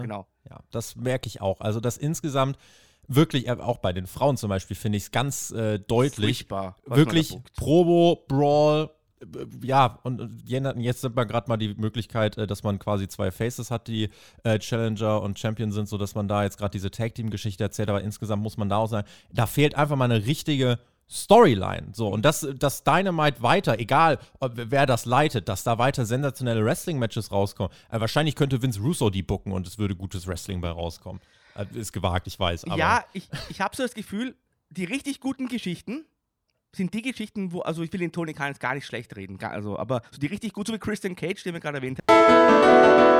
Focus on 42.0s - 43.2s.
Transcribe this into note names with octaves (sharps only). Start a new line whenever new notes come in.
E4 A4
B3 E4
A3 D4
F#4
B3 E4
D4 F#4
B3 E4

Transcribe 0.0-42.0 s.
genau. Ja, das merke ich auch. Also, das insgesamt wirklich, äh, auch bei den Frauen zum Beispiel, finde ich es ganz äh, deutlich. Furchtbar, Wirklich. Probo, Brawl, äh, ja, und jetzt hat man gerade mal die Möglichkeit, äh, dass man quasi zwei Faces hat, die Challenger und Champion sind, sodass man da jetzt gerade diese Tag-Team-Geschichte erzählt, aber insgesamt muss man da auch sagen, da fehlt einfach mal eine richtige Storyline. So, und das, das Dynamite weiter, egal wer das leitet, dass da weiter sensationelle Wrestling-Matches rauskommen. Äh, wahrscheinlich könnte Vince Russo die booken und es würde gutes Wrestling bei rauskommen. Ist gewagt, ich weiß, aber. Ja, ich, ich habe so das Gefühl, die richtig guten Geschichten sind die Geschichten, wo, also ich will den Tony Khan jetzt gar nicht schlecht reden, gar, also, aber so die richtig gut, so wie Christian Cage, den wir gerade erwähnt